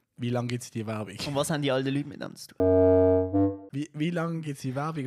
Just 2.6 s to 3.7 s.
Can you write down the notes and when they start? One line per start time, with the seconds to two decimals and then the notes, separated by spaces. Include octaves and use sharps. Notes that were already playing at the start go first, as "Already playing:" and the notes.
Already playing: F#2
3.32 G2